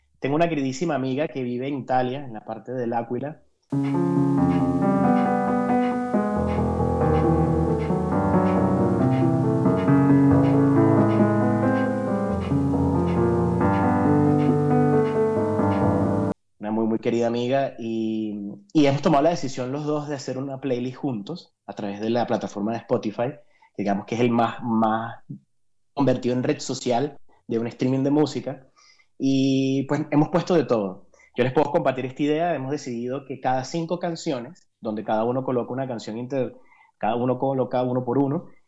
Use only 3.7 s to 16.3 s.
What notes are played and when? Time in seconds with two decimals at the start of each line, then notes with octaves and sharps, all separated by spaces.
3.72 C#3
3.94 F3
4.16 C#3
4.38 F2
4.60 F2
4.82 G3
5.04 B3
5.26 B3
5.48 B3
5.69 B3
5.91 B3
6.14 G#3
6.36 E1
6.57 E1
6.79 E1
7.01 D#2
7.24 E3
7.46 D#2
7.67 A3
7.90 F#3
8.12 G2
8.33 F#3
8.56 C2
8.78 A#2
8.99 C3
9.21 E3
9.43 A3
9.65 F#2
9.88 C#3
10.09 C#3
10.31 A1
10.53 A3
10.76 A2
10.97 G#3
11.19 G#3
11.41 B3
11.63 C4
11.85 C4
12.07 G3
12.29 F1
12.51 C#3
12.73 F1
12.94 F3
13.17 A#2
13.39 F3
13.61 G2
13.83 B3
14.05 D3
14.27 B3
14.49 D3
14.70 B3
14.93 A3
15.15 A3
15.36 G#2
15.59 G2
15.81 A1
16.03 G2